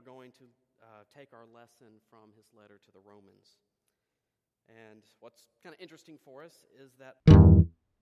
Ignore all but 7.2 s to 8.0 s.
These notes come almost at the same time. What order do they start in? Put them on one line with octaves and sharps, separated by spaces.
D#3 G2 E2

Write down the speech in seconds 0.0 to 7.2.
going to uh, take our lesson from his letter to the Romans. And what's kind of interesting for us is that